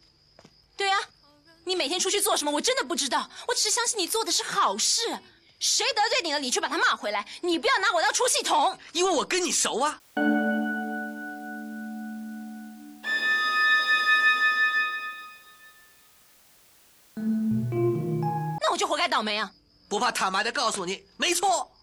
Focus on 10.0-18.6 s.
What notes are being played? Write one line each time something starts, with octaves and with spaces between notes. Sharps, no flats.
A3 D4 F#5 F#6
D#6 A6
A3
B2
F4
D#3
G#5